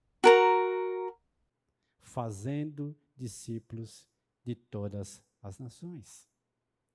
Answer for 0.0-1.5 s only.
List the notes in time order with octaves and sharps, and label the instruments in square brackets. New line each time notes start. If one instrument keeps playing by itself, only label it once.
[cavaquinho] F#4 A#4 A#5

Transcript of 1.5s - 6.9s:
fazendo discípulos de todas as nações,